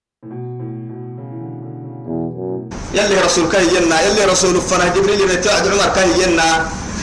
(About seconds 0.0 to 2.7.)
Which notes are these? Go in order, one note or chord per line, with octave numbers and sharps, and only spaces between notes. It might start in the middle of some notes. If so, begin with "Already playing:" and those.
A2
B2
A2
B2
C#3
E3
D3
D3
C#3
E2 B2
F#2
A2